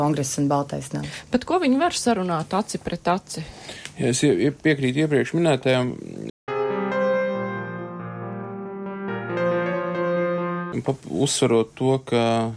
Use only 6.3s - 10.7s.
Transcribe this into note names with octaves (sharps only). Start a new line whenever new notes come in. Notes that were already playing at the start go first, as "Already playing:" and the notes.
C3 G#4
G3
G3 C5
G3
A#2
F3
F3
A#2
G3
G3
G3
G3
A#2 A#4
F3
C5
F3
C#5
F3
F3 C5
F3
F3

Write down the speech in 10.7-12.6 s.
uzsverot to, ka